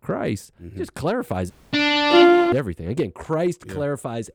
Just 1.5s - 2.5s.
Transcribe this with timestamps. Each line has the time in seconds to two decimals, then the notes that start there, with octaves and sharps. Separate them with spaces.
1.74 D4
2.12 F4